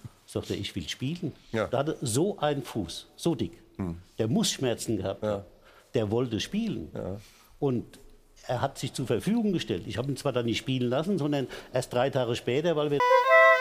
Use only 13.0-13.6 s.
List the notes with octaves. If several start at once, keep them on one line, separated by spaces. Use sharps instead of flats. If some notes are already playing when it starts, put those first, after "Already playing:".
Already playing: B4
C5
C5 E5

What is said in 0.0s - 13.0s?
Sagt er, ich will spielen. Ja. Der hatte so einen Fuß, so dick. Der muss Schmerzen gehabt haben. Der wollte spielen. Und er hat sich zur Verfügung gestellt. Ich habe ihn zwar dann nicht spielen lassen, sondern erst drei Tage später, weil wir